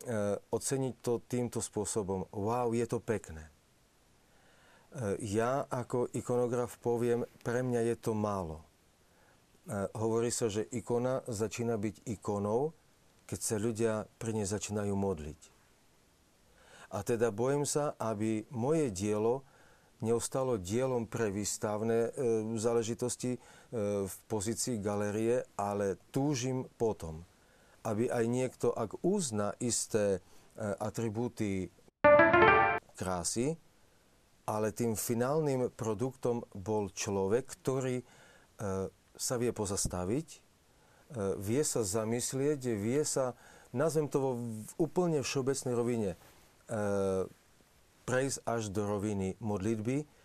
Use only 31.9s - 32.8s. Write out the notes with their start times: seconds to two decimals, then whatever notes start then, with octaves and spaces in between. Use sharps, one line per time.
32.04 D4
32.19 E4
32.33 F4
32.42 A4
32.48 G4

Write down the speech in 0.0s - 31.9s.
oceniť to týmto spôsobom. Wow, je to pekné. E, ja ako ikonograf poviem, pre mňa je to málo. E, hovorí sa, že ikona začína byť ikonou, keď sa ľudia pri nej začínajú modliť. A teda bojím sa, aby moje dielo neostalo dielom pre výstavné e, záležitosti v pozícii galerie, ale túžim potom, aby aj niekto, ak uzná isté atribúty